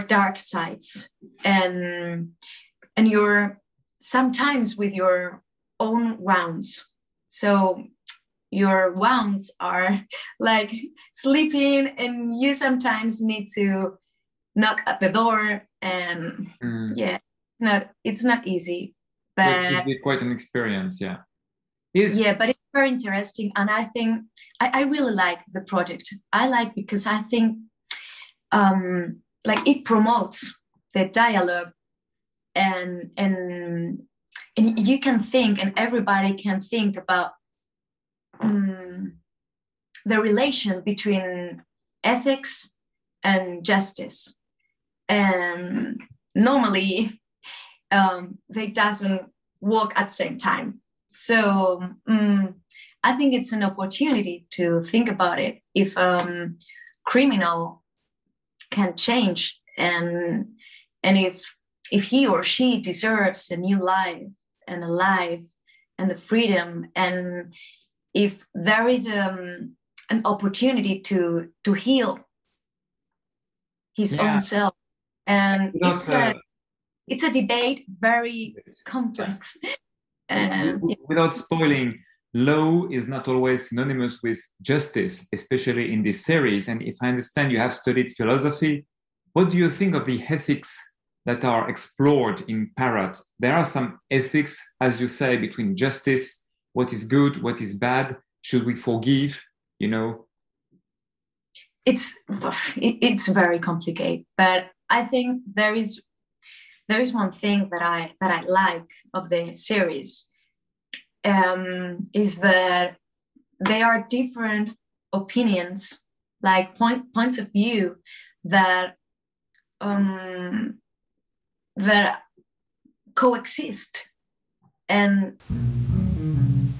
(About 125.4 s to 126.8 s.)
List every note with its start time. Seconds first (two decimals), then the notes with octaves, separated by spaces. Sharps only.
125.50 B1 A#2
125.89 D#1 G#1 D2 F#3
126.17 D#3
126.33 B1 C#3